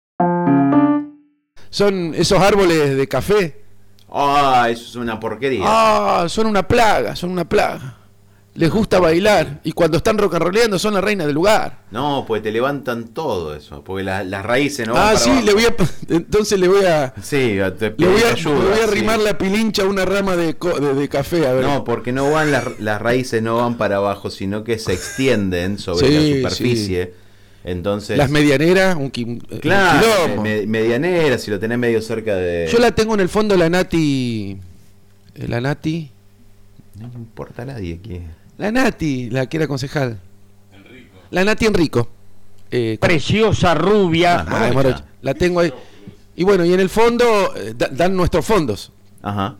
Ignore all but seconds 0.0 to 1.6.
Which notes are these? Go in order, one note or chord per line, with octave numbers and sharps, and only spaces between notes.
F3
C#3
D4